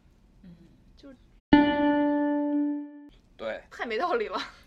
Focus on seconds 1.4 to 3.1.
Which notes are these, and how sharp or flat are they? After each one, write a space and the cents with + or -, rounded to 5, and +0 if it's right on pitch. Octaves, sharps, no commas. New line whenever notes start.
D4 -10